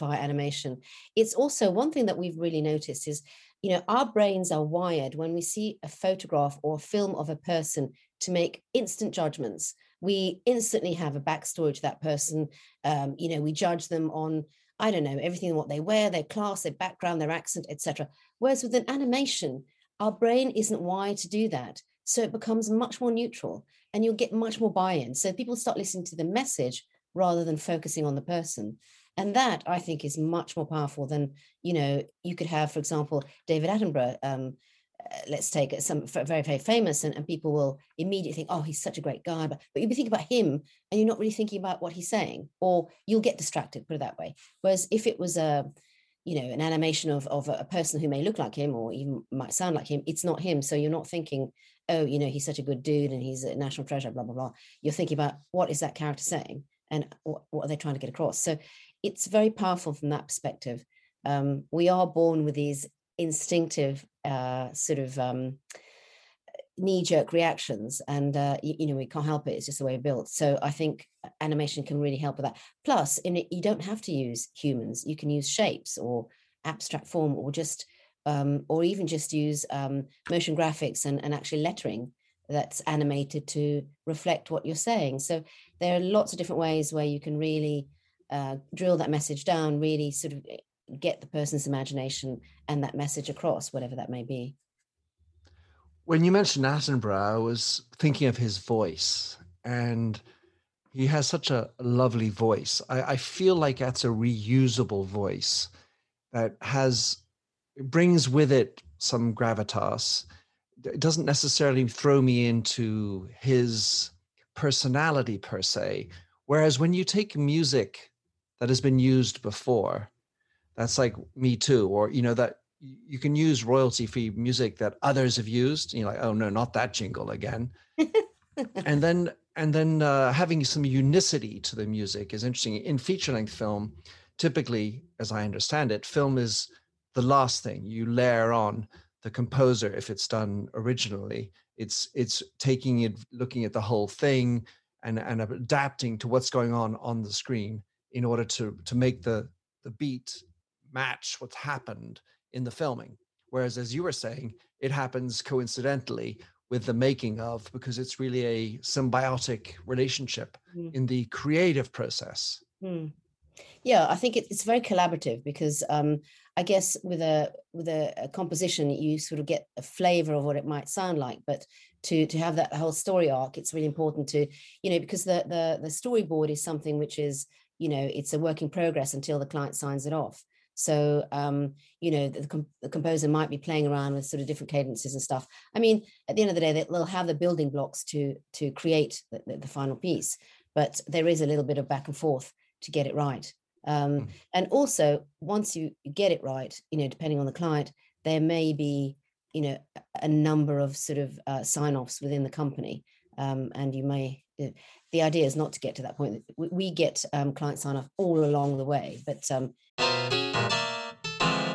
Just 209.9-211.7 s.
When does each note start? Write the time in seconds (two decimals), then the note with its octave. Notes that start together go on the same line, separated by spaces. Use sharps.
209.99 B2 A3 B3 F4 A#4 C5
210.31 C#4 F#4 G#4
210.54 G2 A#2 G#3
210.70 A3 A#3 D5 A5
211.24 A4
211.40 D3 E3 F3 G#3 A3 C4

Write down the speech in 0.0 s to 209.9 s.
via animation. It's also one thing that we've really noticed is, you know, our brains are wired when we see a photograph or a film of a person to make instant judgments. We instantly have a backstory to that person. Um, you know, we judge them on, I don't know, everything what they wear, their class, their background, their accent, etc. Whereas with an animation, our brain isn't wired to do that. So it becomes much more neutral and you'll get much more buy in. So people start listening to the message rather than focusing on the person. And that I think is much more powerful than, you know, you could have, for example, David Attenborough. Um, uh, let's take some very, very famous, and, and people will immediately think, oh, he's such a great guy. But, but you'll be thinking about him and you're not really thinking about what he's saying, or you'll get distracted, put it that way. Whereas if it was a, you know, an animation of, of a person who may look like him or even might sound like him, it's not him. So you're not thinking, oh, you know, he's such a good dude and he's a national treasure, blah, blah, blah. You're thinking about what is that character saying? and what, what, are they trying to get across so it's very powerful from that perspective. Um, we are born with these instinctive uh, sort of um, knee-jerk reactions and uh, you, you, know we can't help it it's just the way we're built. So i think animation can really help with that. Plus in it you don't have to use humans. You can use shapes or abstract form or just um, or even just use um, motion graphics and, and actually lettering that's animated to reflect what you're saying. So there are lots of different ways where you can really uh, drill that message down, really sort of get the person's imagination and that message across, whatever that may be. When you mentioned Attenborough, I was thinking of his voice, and he has such a lovely voice. I, I feel like that's a reusable voice that has brings with it some gravitas it doesn't necessarily throw me into his personality per se. Whereas when you take music that has been used before, that's like me too, or you know that you can use royalty free music that others have used. You're like, oh no, not that jingle again. and then and then uh, having some unicity to the music is interesting. In feature length film, typically, as I understand it, film is the last thing you layer on the composer if it's done originally. It's it's taking it, looking at the whole thing, and and adapting to what's going on on the screen in order to to make the the beat match what's happened in the filming. Whereas, as you were saying, it happens coincidentally with the making of because it's really a symbiotic relationship mm. in the creative process. Mm. Yeah, I think it's very collaborative because um, I guess with a with a, a, composition you sort of get a flavor of what it might sound like, but to to have that whole story arc, it's really important to you know because the the the storyboard is something which is you know it's a work in progress until the client signs it off. So, um, you know, the, the, the, composer might be playing around with sort of different cadences and stuff. I mean, at the end of the day, they'll have the building blocks to to create the, the, the final piece, but there is a little bit of back and forth to get it right. Um, mm. And also, once you, get it right, you know, depending on the client, there may be, you know, a number of sort of uh, sign offs within the company. Um, and you may, uh, the idea is not to get to that point. We, get um, client sign off all along the way, but um,